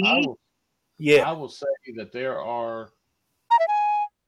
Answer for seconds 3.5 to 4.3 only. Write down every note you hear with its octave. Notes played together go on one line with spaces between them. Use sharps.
A#5
E5
G#5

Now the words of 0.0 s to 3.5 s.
I will, Yeah. I will say that there are